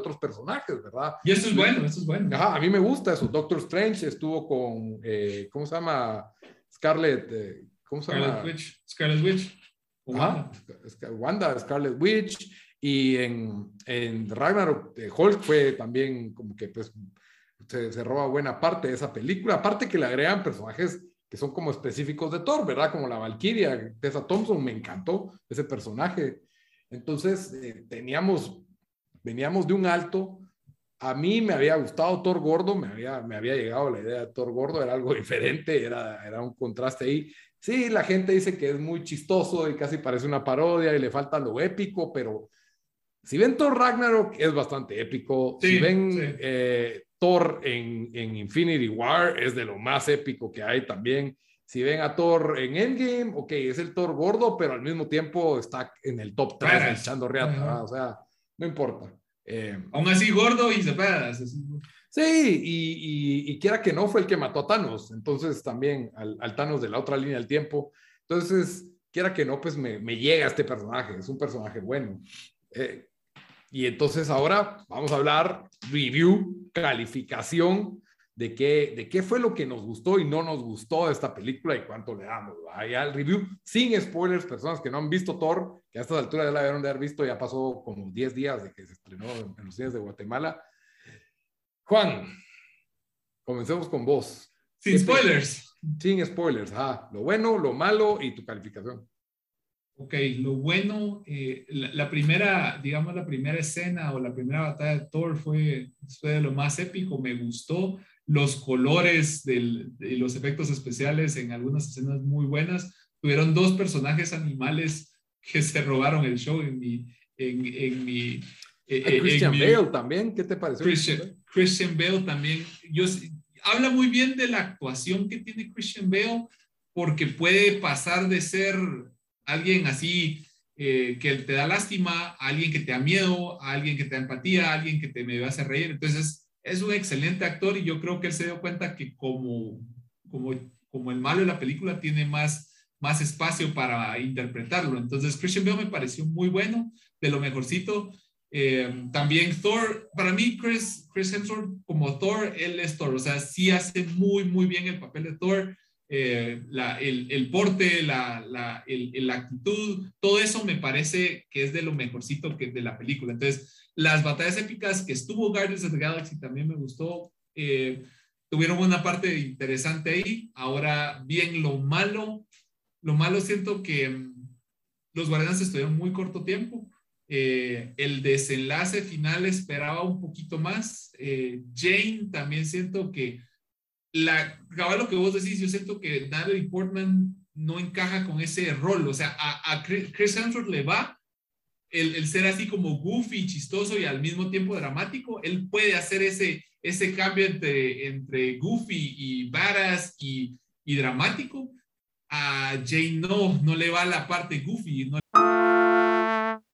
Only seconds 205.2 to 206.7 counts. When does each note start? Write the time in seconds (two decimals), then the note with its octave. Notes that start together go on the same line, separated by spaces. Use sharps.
205.35 A3 F4 D#6